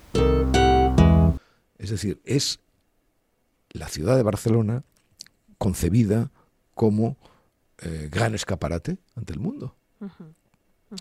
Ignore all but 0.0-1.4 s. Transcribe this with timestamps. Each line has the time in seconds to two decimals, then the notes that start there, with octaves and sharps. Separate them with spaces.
0.15 C2 D#3 A4
0.54 A2 G4 F#5
0.98 E2 E3 G#3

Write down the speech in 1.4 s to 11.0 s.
Es decir, es la ciudad de Barcelona concebida como eh, gran escaparate ante el mundo.